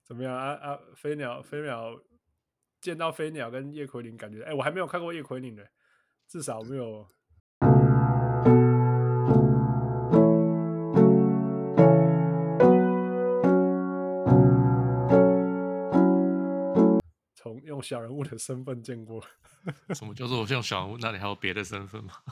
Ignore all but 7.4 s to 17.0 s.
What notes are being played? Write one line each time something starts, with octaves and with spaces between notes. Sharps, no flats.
C#2 B2 A3
B2 B3 A4
C#2 B2 A3
E3 A3 E4 C#5
C#3 F#3 A3 F#4
C#3 E3 C#4 A4 C#5
F#3 B3 F#4 B4
F#3 C#4 F#4
C#2 B2 F#3 C#4
F#3 C#4 A4 C#5
F#3 C#4 E4
F#3 A3 C#4 E4